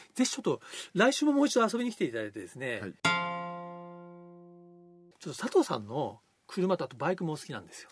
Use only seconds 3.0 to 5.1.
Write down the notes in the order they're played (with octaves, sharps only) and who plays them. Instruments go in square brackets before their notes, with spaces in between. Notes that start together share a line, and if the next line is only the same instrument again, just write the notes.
[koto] F3 F5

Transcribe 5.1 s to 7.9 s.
ちょっと佐藤さんの車とあとバイクもお好きなんですよ。